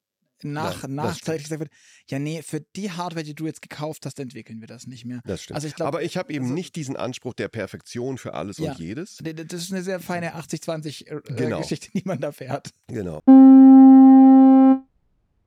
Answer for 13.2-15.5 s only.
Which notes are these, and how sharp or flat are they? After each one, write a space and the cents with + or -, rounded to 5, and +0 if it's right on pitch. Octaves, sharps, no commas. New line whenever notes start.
C4 +25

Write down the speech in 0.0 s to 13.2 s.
nach, ja, nachträglich gesagt wird, ja, nee, für die Hardware, die du jetzt gekauft hast, entwickeln wir das nicht mehr. Das stimmt. Also ich glaub, Aber ich habe eben also, nicht diesen Anspruch der Perfektion für alles ja, und jedes. Das ist eine sehr feine 80-20-Geschichte, äh, genau. die man da fährt. Genau.